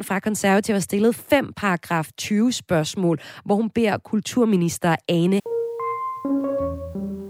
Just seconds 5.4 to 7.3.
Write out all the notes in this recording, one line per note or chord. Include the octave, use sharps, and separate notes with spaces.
A#4
C6
C#4
C#5
E2
G3